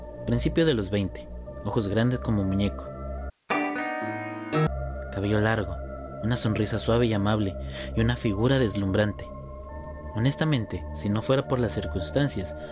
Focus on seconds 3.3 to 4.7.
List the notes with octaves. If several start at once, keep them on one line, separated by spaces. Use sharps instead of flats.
A3 B3 D4 G4 D6
B3 D#4
A2
D#3 G#5 E6 E7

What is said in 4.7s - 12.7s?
cabello largo, una sonrisa suave y amable y una figura deslumbrante. Honestamente, si no fuera por las circunstancias,